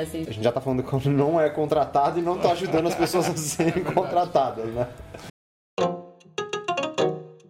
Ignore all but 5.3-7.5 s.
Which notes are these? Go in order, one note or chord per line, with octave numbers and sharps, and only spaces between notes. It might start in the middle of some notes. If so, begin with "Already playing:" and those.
F#2 F3 C4
G#4
G#4
F4
C#4
D#4
C3 D#3 F#3 D#4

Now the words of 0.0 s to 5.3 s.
Assim, A gente já tá falando quando não é contratado e não tá ajudando as pessoas a serem contratadas, né?